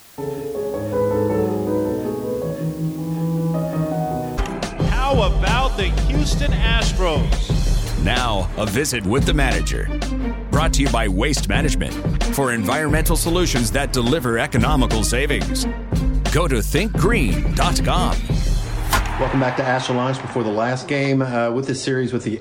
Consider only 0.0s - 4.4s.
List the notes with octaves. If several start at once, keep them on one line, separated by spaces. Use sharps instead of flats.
C#3 A4
C#3 A4
G#3 C#5
G#2 C#5
G#2 B4
G#2 A4
F#3 A4
F#3 G#4
D#4 B4
B2 A4
A3 G#4
A3 B4
D#3 C#5
D#3
D#3
E3
E3
E3
C#4 D#5
D#3 D#5
D#3 F#5
B2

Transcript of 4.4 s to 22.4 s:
How about the Houston Astros? Now, a visit with the manager. Brought to you by Waste Management for environmental solutions that deliver economical savings. Go to thinkgreen.com. Welcome back to Astro Launch before the last game uh, with the series with the